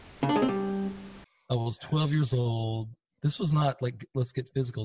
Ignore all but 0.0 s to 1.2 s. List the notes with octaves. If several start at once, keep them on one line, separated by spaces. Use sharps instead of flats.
C#3
D4
G#3
C4
G3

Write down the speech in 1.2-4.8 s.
I was 12 years old. This was not like let's get physical.